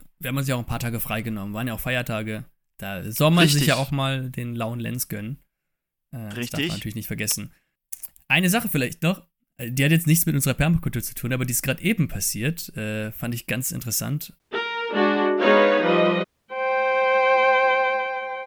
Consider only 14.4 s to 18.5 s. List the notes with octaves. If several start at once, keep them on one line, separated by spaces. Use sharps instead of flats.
A#4
G#3 D4 F#4
G#3 B3 D#4 B4 C#5 F5
F3 G3 B4 D#5
C5 G5